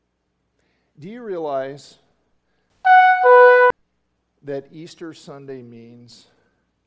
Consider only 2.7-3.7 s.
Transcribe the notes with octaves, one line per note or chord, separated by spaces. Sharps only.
F#5
B4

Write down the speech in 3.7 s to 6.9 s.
that Easter Sunday means?